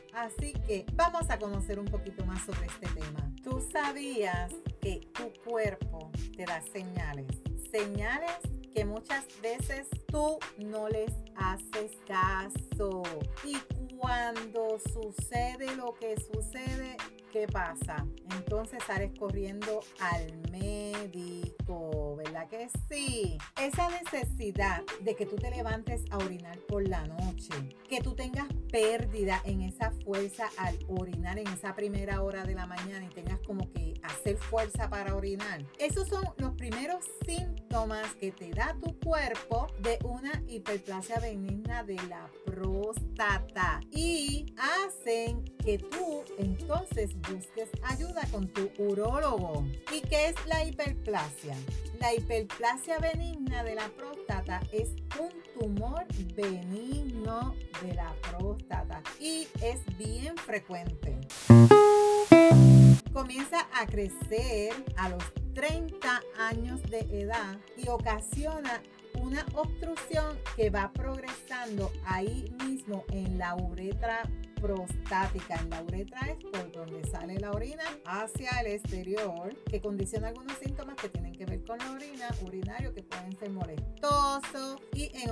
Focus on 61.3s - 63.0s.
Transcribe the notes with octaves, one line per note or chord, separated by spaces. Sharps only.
A#2
G#4
E4
C2